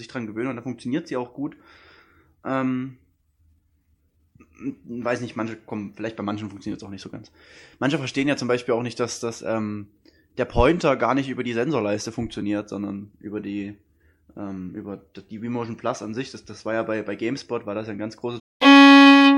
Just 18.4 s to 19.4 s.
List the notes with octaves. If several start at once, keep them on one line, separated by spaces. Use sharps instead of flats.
C#4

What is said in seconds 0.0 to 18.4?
sich dran gewöhnen und dann funktioniert sie auch gut. Ähm, weiß nicht, manche kommen, vielleicht bei manchen funktioniert es auch nicht so ganz. Manche verstehen ja zum Beispiel auch nicht, dass das ähm, der Pointer gar nicht über die Sensorleiste funktioniert, sondern über die ähm, über die Vmotion Plus an sich. Das, das war ja bei, bei GameSpot war das ja ein ganz großes